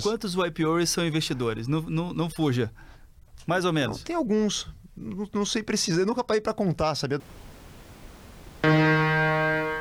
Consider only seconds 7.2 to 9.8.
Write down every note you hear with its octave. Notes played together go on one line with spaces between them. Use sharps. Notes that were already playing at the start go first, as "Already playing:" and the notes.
D#3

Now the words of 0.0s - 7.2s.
Quantos IPOers são investidores? Não, não, não fuja. Mais ou menos. Tem alguns. Não, não sei precisar, eu nunca parei para contar, sabia?